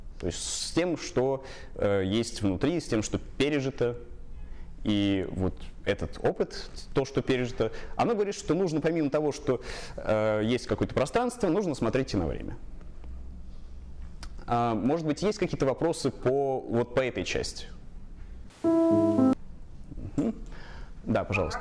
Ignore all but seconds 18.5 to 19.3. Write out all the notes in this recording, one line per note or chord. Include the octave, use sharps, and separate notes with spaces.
E4
G#2
C4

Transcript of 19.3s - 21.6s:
Угу. Да, пожалуйста.